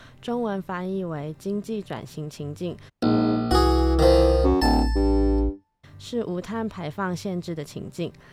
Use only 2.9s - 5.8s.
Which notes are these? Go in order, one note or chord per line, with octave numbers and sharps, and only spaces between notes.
A#1 G#2
C2 E3 F#4 G#4
D#3 F3
F#2
D1 A1 A5
G2